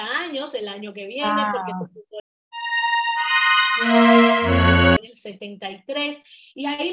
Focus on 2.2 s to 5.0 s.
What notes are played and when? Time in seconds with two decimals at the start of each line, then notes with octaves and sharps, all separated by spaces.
2.51 A#5
3.14 C6 D#6 F#6 A#6
3.75 A#3 E5 C6
4.41 F2 C#5 F#6 C#7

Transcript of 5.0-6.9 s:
en el 73 y ahí